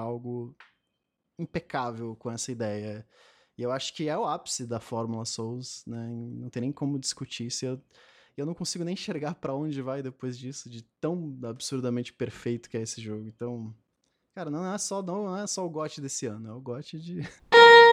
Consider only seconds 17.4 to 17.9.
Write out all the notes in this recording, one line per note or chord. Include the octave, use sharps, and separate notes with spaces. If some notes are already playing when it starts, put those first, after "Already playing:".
A#4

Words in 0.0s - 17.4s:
algo impecável com essa ideia. E eu acho que é o ápice da Fórmula Souls, né? Não tem nem como discutir isso. Eu, eu não consigo nem enxergar para onde vai depois disso, de tão absurdamente perfeito que é esse jogo. Então, cara, não é só, não, é só o GOT desse ano, é o GOT de